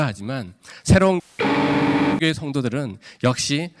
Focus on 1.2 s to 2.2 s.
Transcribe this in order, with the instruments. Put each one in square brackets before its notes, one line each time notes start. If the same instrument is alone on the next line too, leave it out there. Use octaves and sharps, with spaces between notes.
[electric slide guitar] D3 G3 C#4 D4 G#4 A#4